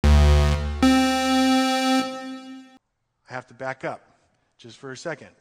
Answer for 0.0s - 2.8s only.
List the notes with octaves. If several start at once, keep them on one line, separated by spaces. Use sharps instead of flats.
D2
C4